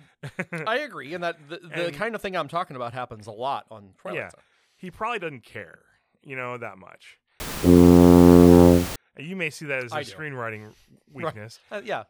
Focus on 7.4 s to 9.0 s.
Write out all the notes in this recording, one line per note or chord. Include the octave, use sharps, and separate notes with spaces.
F2